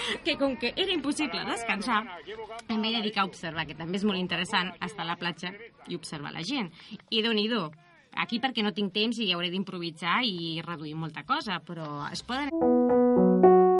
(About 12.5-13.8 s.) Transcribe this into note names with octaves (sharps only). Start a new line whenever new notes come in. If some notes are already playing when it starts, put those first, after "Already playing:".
Already playing: E4
B3
B3
F#3
F#4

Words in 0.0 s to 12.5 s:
que com que era impossible descansar, em vaig dedicar a observar, que també és molt interessant estar a la platja i observar la gent. I déu nhi aquí perquè no tinc temps i hauré d'improvisar i reduir molta cosa, però es poden